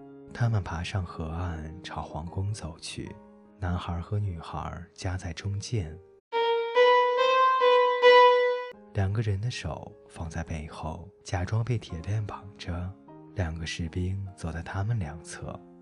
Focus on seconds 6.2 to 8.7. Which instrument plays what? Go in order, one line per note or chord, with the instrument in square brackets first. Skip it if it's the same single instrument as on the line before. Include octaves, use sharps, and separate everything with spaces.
[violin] A#4
B4
C5
B4
B4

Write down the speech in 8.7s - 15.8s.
两个人的手放在背后，假装被铁链绑着。两个士兵走在他们两侧，